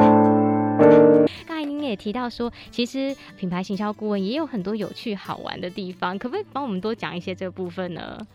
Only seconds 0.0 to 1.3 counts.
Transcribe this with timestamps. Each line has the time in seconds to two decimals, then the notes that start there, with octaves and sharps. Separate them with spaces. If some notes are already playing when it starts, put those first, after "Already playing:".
Already playing: A2 A3 D4 A4 C5
0.79 D#3 A#3 D4 A4